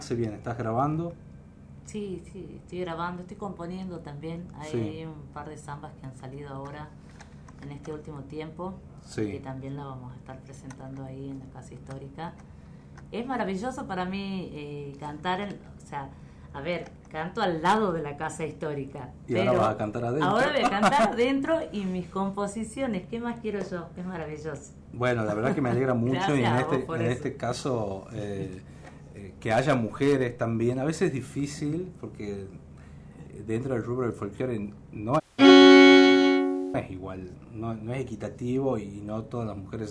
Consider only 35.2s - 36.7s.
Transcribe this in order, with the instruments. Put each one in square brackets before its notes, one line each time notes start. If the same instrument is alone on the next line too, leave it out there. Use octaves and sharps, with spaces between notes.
[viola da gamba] C#4 F#4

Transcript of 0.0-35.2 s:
se viene? ¿Estás grabando? sí, sí, estoy grabando, estoy componiendo también. Hay Sí. un par de zambas que han salido ahora en este último tiempo, Sí. que también la vamos a estar presentando ahí en la Casa Histórica. Es maravilloso para mí eh, cantar, en, o sea, a ver, canto al lado de la Casa Histórica. Y ahora vas a cantar adentro. Ahora voy a cantar adentro y mis composiciones, ¿qué más quiero yo? Es maravilloso. Bueno, la verdad que me alegra mucho y en este, en este caso eh, eh, que haya mujeres también, a veces es difícil porque dentro del rubro del folclore no